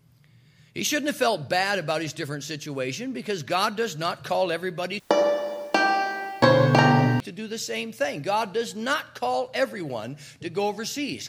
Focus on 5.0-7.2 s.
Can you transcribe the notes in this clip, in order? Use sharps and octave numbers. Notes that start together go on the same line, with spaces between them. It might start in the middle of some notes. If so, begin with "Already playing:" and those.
D5
G4
B2 D3 C5 C#5
G4 A#5